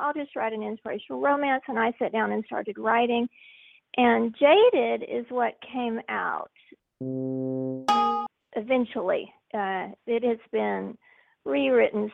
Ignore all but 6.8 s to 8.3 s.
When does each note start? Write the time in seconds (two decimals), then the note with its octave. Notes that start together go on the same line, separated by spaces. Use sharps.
7.01 C3
7.88 A#3 G#4